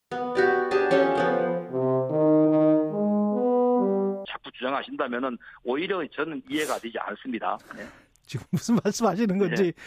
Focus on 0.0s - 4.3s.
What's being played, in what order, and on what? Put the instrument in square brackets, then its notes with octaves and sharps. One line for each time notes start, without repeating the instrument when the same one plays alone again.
[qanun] B3
F#4 G4 D5
D4 G4 G#4 A5
C#4 F4 G4 A4
F3 B3 C5
[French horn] C3
D#3
D#3
G#3
B3
G3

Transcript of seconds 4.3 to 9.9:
자꾸 주장하신다면은 오히려 저는 이해가 되지 않습니다. 네. 지금 무슨 말씀 하시는 건지